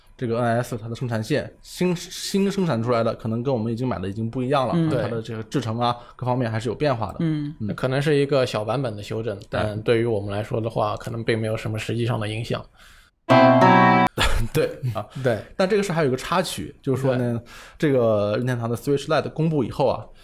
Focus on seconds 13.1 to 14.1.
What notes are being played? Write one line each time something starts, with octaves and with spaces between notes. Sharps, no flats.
B2 C4 E4
F#3 E4 G4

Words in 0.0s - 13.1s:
这个 NS 它的生产线新新生产出来的，可能跟我们已经买的已经不一样了，嗯啊它的这个制成啊各方面还是有变化的。嗯那可能是一个小版本的修正，但对于我们来说的话，可能并没有什么实际上的影响。